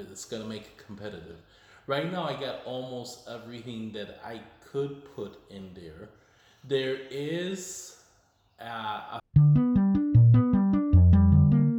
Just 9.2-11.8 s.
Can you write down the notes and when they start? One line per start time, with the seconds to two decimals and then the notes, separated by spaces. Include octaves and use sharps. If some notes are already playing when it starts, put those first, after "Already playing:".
9.36 D3
9.56 B3
9.76 G3
9.95 D4
10.14 A#2
10.34 B3
10.53 G3
10.73 D4
10.93 F2
11.13 G3
11.32 D3
11.52 A#3